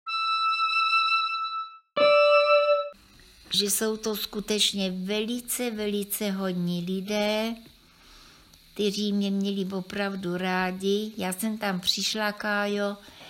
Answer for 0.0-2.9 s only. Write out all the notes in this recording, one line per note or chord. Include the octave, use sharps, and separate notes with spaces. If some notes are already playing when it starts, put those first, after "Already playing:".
E6
D5 E6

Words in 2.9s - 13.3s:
že jsou to skutečně velice, velice hodní lidé, kteří mě měli opravdu rádi. Já jsem tam přišla, Kájo,